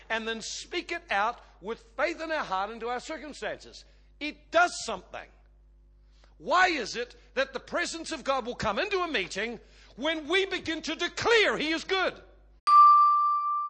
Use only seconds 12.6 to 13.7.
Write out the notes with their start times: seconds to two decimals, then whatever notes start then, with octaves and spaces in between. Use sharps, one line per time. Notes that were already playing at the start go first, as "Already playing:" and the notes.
12.67 D6